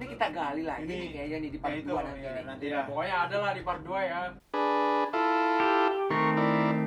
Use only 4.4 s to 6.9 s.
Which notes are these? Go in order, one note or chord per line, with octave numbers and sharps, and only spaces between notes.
D4 G#4 B4
E4 F4 A4
G4
D#3 A3 C4 A#4 C#6
E4 A#4 D5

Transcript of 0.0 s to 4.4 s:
Ini kita gali lagi Ini- nih kayaknya nih di ya part itu dua nanti ya, nanti lah. Pokoknya ada lah di part 2 ya.